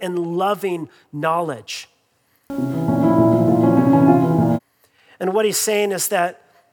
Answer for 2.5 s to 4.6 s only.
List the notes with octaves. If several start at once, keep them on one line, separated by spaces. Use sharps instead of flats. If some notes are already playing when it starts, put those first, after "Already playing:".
Already playing: C#4
C3
E3
A#2 C#4
F3 E4
A#2
F3
A#2 F4
F3 C#4
C3 C#4
E3 C#4
C3 F4
E3
A#2